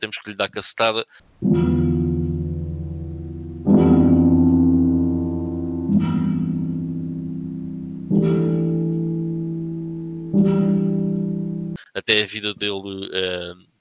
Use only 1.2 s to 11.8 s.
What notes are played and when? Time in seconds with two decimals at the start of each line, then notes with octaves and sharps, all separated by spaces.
1.42 E2 D3 F3 B3 F4
3.65 F2 E3 B3 D4 G4
5.88 G2 E3 B3
8.10 E3 A3 D4 G4
10.33 E3 G3 D4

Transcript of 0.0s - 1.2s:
temos que lhe dar cacetada